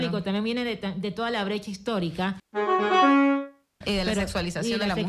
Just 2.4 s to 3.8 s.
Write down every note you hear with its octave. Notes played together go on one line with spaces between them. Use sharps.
G#3
F#4
G#3
F#4
C#4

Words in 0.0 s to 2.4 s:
explico, también viene de, de toda la brecha histórica.